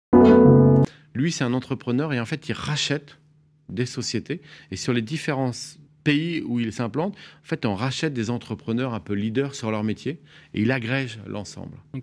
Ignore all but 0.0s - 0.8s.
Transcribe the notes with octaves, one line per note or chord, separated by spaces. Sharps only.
F#2 B3
A3
B3
F#1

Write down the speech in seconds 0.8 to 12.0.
Lui, c'est un entrepreneur et en fait, il rachète des sociétés. Et sur les différences pays où il s'implante, en fait, on rachète des entrepreneurs un peu leaders sur leur métier et il agrège l'ensemble.